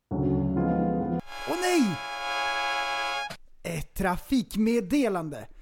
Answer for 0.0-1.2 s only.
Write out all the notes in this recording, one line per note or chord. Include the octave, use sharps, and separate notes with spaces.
D2 C#3 F#3
F3 G#3 B3 F4 G#4
F3 B3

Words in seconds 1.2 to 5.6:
Åh nej! Ett trafikmeddelande.